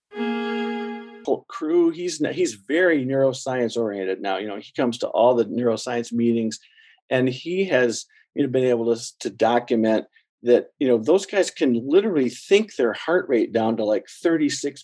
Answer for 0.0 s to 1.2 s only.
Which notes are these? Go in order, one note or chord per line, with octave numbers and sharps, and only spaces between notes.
A#3 G#4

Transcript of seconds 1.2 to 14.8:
crew, he's he's very neuroscience oriented now. You know, he comes to all the neuroscience meetings, and he has you know been able to to document that you know those guys can literally think their heart rate down to like 36